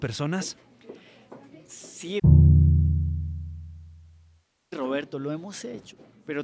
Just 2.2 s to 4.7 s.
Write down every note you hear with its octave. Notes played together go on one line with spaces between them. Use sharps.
E2 A#2 D3 F3